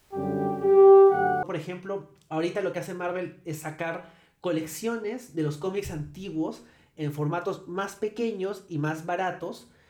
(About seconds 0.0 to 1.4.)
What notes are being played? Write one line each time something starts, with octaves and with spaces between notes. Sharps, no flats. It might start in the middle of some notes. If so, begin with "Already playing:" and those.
F#2 D3 G3 C#4 G4
G4
F#2 D3 F#3 A3 F#5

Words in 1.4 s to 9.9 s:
Por ejemplo, ahorita lo que hace Marvel es sacar colecciones de los cómics antiguos en formatos más pequeños y más baratos,